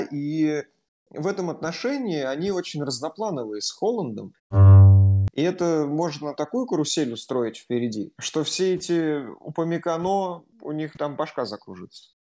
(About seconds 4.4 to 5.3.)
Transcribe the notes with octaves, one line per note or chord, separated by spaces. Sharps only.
G2